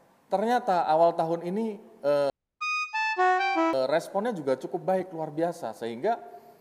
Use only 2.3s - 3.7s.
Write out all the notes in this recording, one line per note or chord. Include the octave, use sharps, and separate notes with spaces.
D#6
A5
F#4
G5
E4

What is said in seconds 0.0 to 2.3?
ternyata awal tahun ini e,